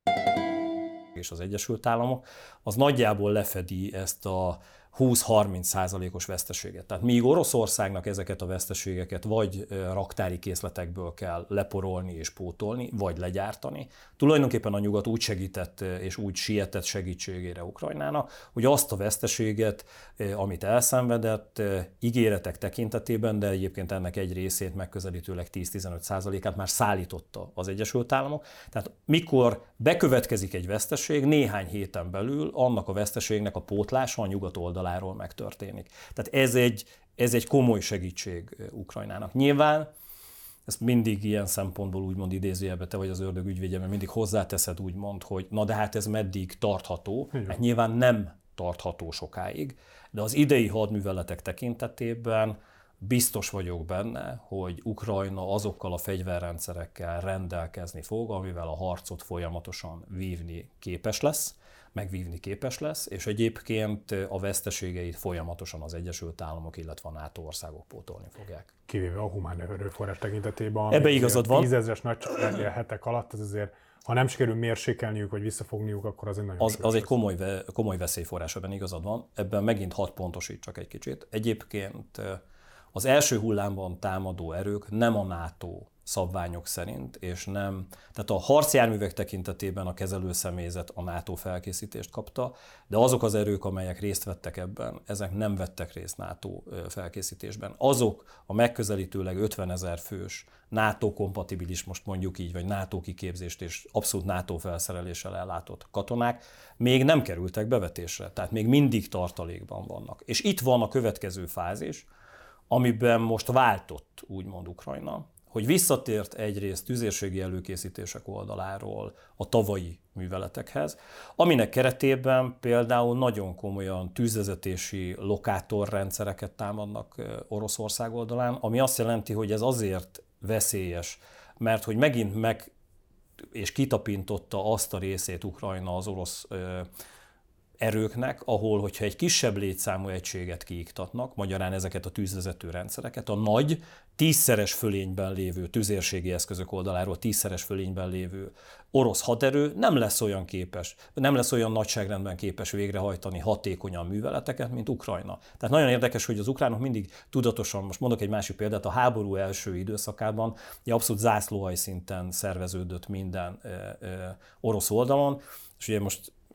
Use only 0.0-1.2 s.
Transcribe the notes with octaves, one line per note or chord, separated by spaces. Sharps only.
F5
E5
F5
E4